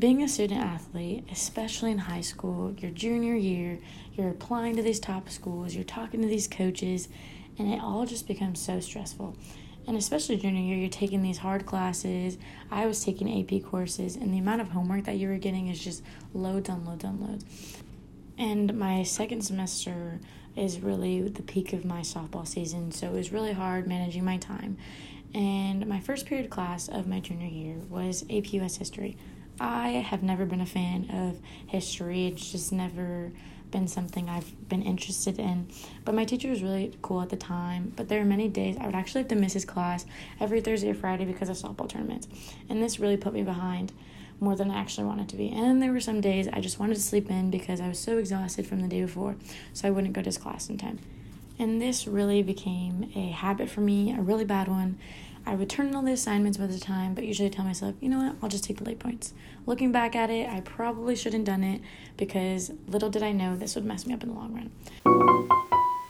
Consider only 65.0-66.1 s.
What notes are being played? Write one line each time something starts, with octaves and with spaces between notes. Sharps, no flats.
A#2 F#3 B3 D4 F4 C#6
C#6
C6
C6
B5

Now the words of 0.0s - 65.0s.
being a student athlete, especially in high school, your junior year, you're applying to these top schools, you're talking to these coaches, and it all just becomes so stressful. And especially junior year, you're taking these hard classes. I was taking AP courses, and the amount of homework that you were getting is just loads on loads on loads. And my second semester is really the peak of my softball season, so it was really hard managing my time. And my first period class of my junior year was AP US History. I have never been a fan of history. It's just never been something I've been interested in. But my teacher was really cool at the time. But there are many days I would actually have to miss his class every Thursday or Friday because of softball tournaments. And this really put me behind more than I actually wanted to be. And there were some days I just wanted to sleep in because I was so exhausted from the day before, so I wouldn't go to his class in time. And this really became a habit for me, a really bad one. I would turn in all the assignments by the time, but usually tell myself, you know what, I'll just take the late points. Looking back at it, I probably shouldn't have done it because little did I know this would mess me up in the long run.